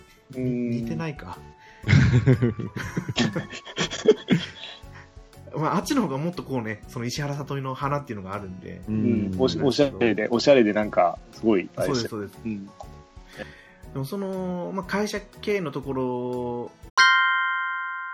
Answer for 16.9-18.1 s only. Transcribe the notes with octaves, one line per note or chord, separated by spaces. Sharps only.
C6 F6 G6 A#6 C7 G7